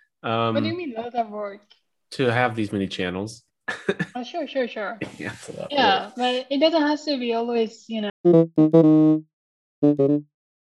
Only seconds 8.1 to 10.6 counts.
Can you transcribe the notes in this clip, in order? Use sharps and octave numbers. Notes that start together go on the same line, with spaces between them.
F3
E3
D#3
E3
D#3
D3
C#3
D3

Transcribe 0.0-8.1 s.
what do you Um, mean, lot of work? to have these many channels. Oh, sure, sure, sure. yeah, it's a lot of Yeah, but it doesn't have to be always, you know,